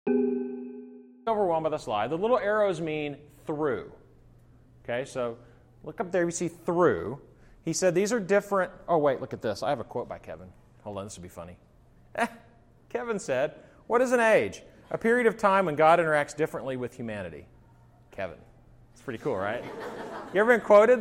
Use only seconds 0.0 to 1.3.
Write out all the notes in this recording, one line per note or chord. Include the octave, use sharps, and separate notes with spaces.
B3 G4 G#4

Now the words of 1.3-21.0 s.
overwhelmed by the slide. The little arrows mean through. Okay, so look up there, you see through. He said these are different. Oh, wait, look at this. I have a quote by Kevin. Hold on, this will be funny. Kevin said, What is an age? A period of time when God interacts differently with humanity. Kevin. It's pretty cool, right? you ever been quoted